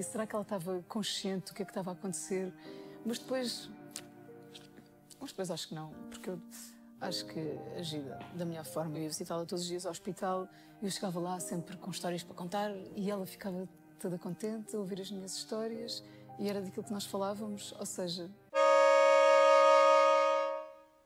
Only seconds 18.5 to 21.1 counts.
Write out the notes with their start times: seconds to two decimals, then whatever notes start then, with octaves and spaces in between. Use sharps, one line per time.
18.55 D#4 C#5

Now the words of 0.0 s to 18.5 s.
Será que ela estava consciente do que é que estava a acontecer? Mas depois mas depois acho que não, porque eu acho que agi da, melhor forma. Eu ia visitá-la todos os dias ao hospital, eu chegava lá sempre com histórias para contar e ela ficava toda contente a ouvir as minhas histórias e era daquilo que nós falávamos, ou seja,